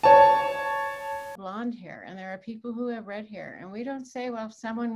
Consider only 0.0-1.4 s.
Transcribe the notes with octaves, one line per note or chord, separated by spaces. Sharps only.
C#5 A5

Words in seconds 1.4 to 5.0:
blonde hair and there are people who have red hair. And we don't say, well, someone